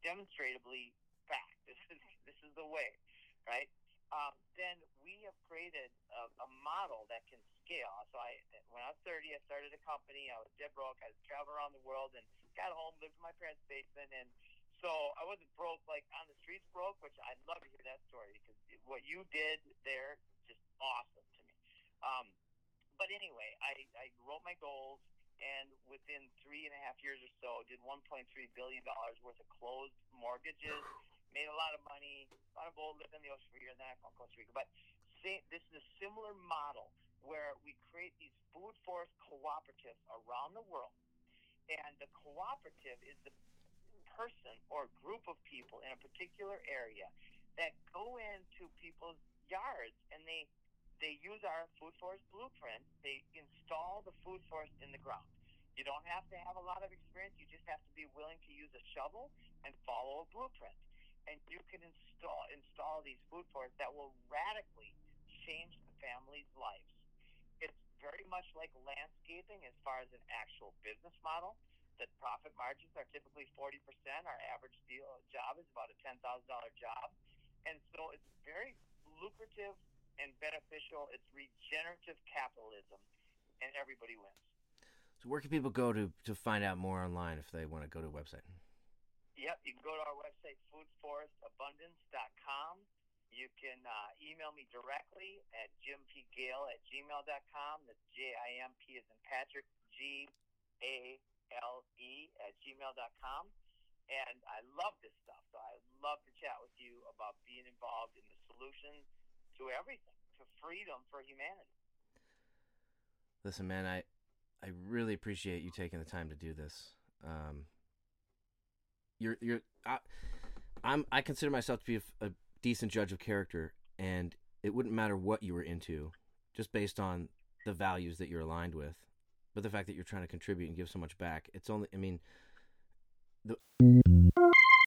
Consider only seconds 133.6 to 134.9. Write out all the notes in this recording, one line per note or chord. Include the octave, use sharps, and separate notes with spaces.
B2
F2
F4
C6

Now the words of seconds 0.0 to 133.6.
demonstrably fact, this is this is the way, right? Um, then we have created a, a model that can scale. So I, when I was 30, I started a company. I was dead broke. I was traveling around the world and got home, lived in my parents' basement, and so I wasn't broke like on the streets broke, which I'd love to hear that story because what you did there just awesome to me. Um, but anyway, I, I wrote my goals, and within three and a half years or so, did 1.3 billion dollars worth of closed mortgages. Made a lot of money, a lot of gold, lived in the ocean for years, and then I found Costa Rica. But this is a similar model where we create these food forest cooperatives around the world, and the cooperative is the person or group of people in a particular area that go into people's yards and they they use our food forest blueprint. They install the food forest in the ground. You don't have to have a lot of experience. You just have to be willing to use a shovel and follow a blueprint. And you can install install these food forests that will radically change the family's lives. Very much like landscaping as far as an actual business model. The profit margins are typically 40%. Our average deal job is about a $10,000 job. And so it's very lucrative and beneficial. It's regenerative capitalism, and everybody wins. So where can people go to to find out more online if they want to go to a website? Yep, you can go to our website, foodforestabundance.com. You can uh, email me directly at jimpgale at gmail.com. That's J-I-M-P as in Patrick, G-A-L-E at gmail.com. And I love this stuff, so I'd love to chat with you about being involved in the solution to everything, to freedom for humanity. Listen, man, I I really appreciate you taking the time to do this. Um, you're you're I, I'm I consider myself to be a, a decent judge of character, and it wouldn't matter what you were into, just based on the values that you're aligned with, but the fact that you're trying to contribute and give so much back. It's only I mean, the